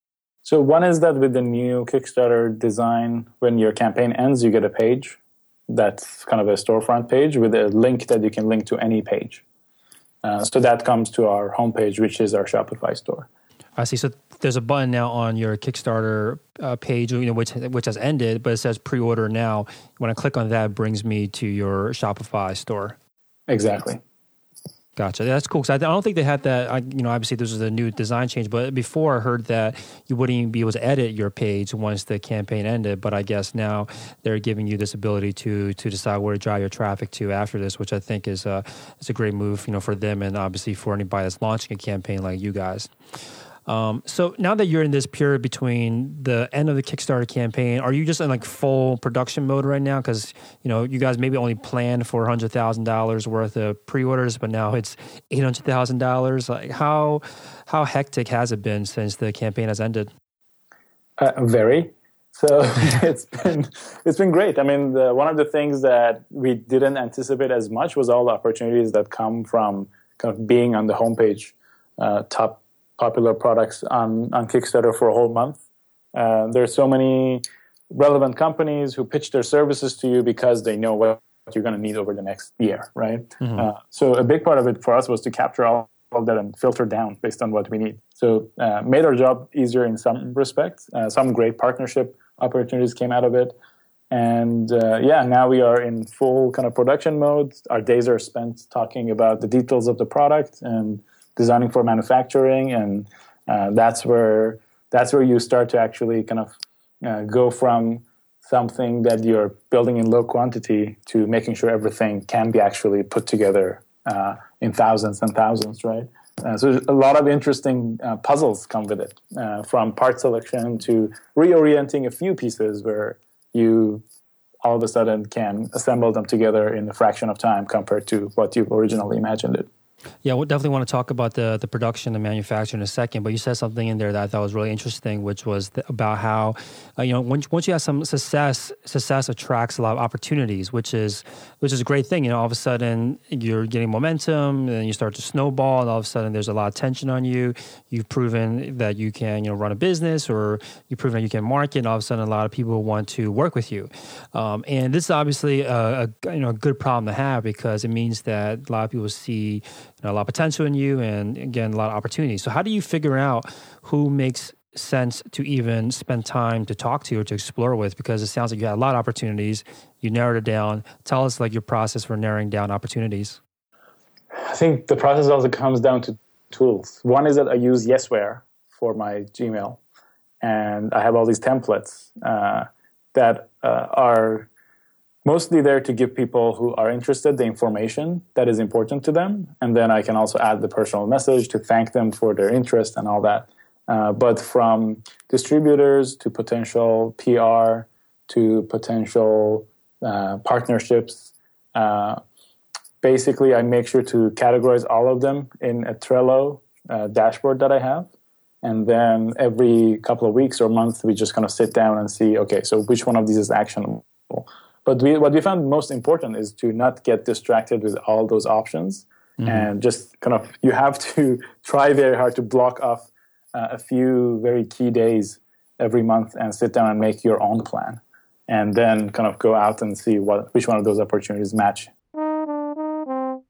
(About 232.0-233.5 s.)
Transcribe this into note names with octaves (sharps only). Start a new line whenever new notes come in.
D#4
D4
D#4
C4